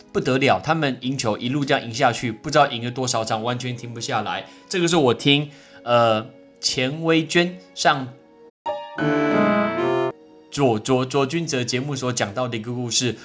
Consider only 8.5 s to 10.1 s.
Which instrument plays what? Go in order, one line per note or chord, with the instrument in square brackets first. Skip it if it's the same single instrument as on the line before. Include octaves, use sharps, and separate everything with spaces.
[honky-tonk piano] D5 G#5 A#5
[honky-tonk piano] D#2 F#6 [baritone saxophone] D3 [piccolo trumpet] E4
[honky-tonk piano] F#2 B2 A3 [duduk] G#3
[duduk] C3 [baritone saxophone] F4